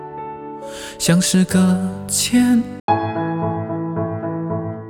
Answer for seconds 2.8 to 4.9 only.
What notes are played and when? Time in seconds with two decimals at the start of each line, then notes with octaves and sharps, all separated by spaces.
2.88 A2 G#5
3.15 E3
3.42 A2
3.69 E3
3.96 A2
4.23 E3
4.50 A2